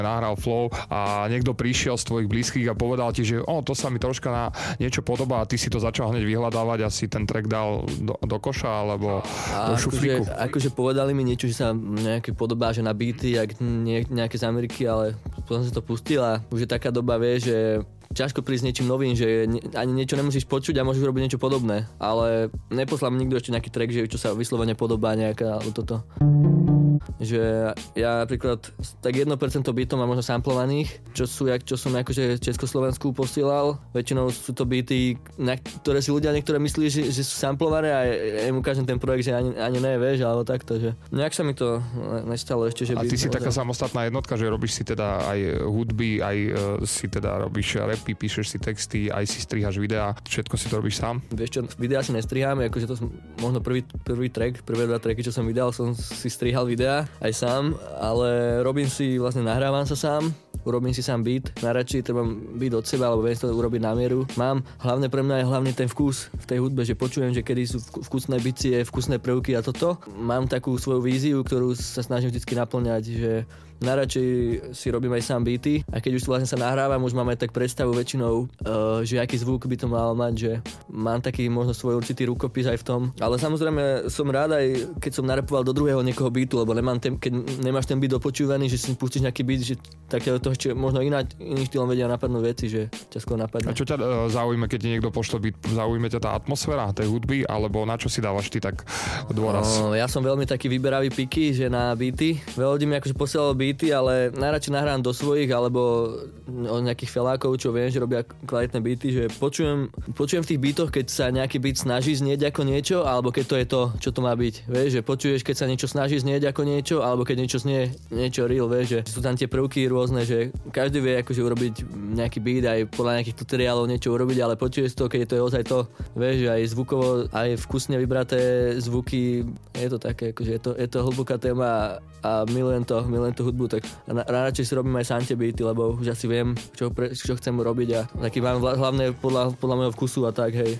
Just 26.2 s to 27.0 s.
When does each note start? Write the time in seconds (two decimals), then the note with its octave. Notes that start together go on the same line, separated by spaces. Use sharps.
26.21 D3
26.44 F3
26.68 D3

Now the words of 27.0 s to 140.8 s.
Že ja napríklad tak 1% bytov mám možno samplovaných, čo sú, jak, čo som akože Československu posielal. Väčšinou sú to byty, na ktoré si ľudia niektoré myslí, že, že sú samplované a ja im ukážem ten projekt, že ani, ani ne, vieš, alebo takto, že nejak sa mi to ne- nestalo ešte, že A by ty si taká samostatná jednotka, že robíš si teda aj hudby, aj e, si teda robíš repy, píšeš si texty, aj si strihaš videá, všetko si to robíš sám? Vieš čo, videa si nestrihám, akože to som, možno prvý, prvý track, prvé dva tracky, čo som vydal, som si strihal videa aj sám, ale robím si, vlastne nahrávam sa sám, urobím si sám beat, najradšej treba beat od seba, alebo viem to urobiť na mieru. Mám, hlavne pre mňa je hlavne ten vkus v tej hudbe, že počujem, že kedy sú vku- vkusné bicie, vkusné prvky a toto. Mám takú svoju víziu, ktorú sa snažím vždy naplňať, že najradšej si robím aj sám beaty a keď už vlastne sa nahrávam, už mám aj tak predstavu väčšinou, uh, že aký zvuk by to malo mať, že mám taký možno svoj určitý rukopis aj v tom. Ale samozrejme som rád aj, keď som narepoval do druhého niekoho beatu, lebo nemám ten, keď nemáš ten beat dopočúvaný, že si pustíš nejaký beat, že tak ťa do toho ešte možno iná, iným štýlom vedia napadnúť veci, že ťa skôr napadne. A čo ťa e, zaujíme, keď ti niekto pošle byt? Zaujíme ťa tá atmosféra tej hudby, alebo na čo si dávaš ty tak dôraz? No, ja som veľmi taký vyberavý piky, že na beaty. Veľa ľudí mi akože posielalo beaty, ale najradšej nahrám do svojich alebo od nejakých felákov, čo viem, že robia kvalitné beaty, že počujem, počujem v tých beatoch, keď sa nejaký beat snaží znieť ako niečo, alebo keď to je to, čo to má byť. Vieš, že počuješ, keď sa niečo snaží znieť ako niečo, alebo keď niečo znie niečo real, vieš, že sú tam tie prvky rôzne, že každý vie akože urobiť nejaký beat aj podľa nejakých tutoriálov niečo urobiť, ale počuješ to, keď je to ozaj to, vieš, aj zvukovo, aj vkusne vybraté zvuky, je to také, akože je to, je to hlboká téma a milujem to, milujem tú tak na- radšej si robím aj sám tie beaty, lebo už asi viem, čo, pre, čo chcem robiť a taký mám hlavne podľa, podľa môjho vkusu a tak, hej.